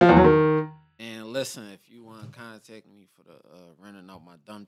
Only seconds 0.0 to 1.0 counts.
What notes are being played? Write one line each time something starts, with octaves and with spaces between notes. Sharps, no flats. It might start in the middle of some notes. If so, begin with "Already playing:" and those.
F3
E2
F#3
D#3